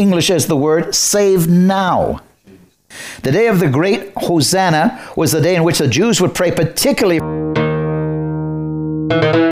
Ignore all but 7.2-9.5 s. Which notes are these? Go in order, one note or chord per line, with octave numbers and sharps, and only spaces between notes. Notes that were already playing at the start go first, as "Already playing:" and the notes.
Already playing: D#2 D#3
D#2 D#3
E3
D#3
E3